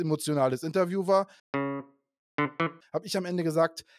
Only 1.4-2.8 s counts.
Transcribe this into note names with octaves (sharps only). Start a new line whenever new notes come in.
C#3
D3
E3